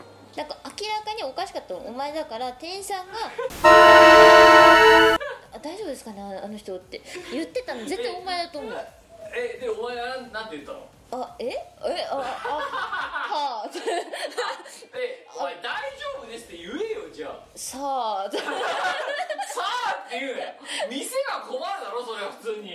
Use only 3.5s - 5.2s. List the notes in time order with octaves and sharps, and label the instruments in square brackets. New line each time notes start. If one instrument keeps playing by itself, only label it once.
[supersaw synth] E4 A4 F#6 [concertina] F4 [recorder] D#5 [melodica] A#5 E6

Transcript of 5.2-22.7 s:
「あ大丈夫ですかねあの人」って。言ってたの絶対お前だと思う。えでお前はなんて言ったの？あえ？えああ はあ。えお前大丈夫ですって言えよじゃあ。さあ。だ さあって言うなよ。店が困るだろそれは普通に。